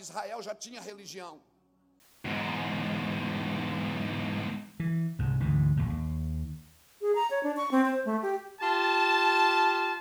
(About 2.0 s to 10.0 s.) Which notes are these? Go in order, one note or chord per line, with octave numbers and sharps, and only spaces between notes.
E2 G#2
E3
C2 G#2
D2 G#2 E3
A#1 D#2 A2
D#2
G#4
A#5
C#5
D4
C#6
C4
C5
A3
G4
F4 G4 A5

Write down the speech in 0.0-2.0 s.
Israel já tinha religião.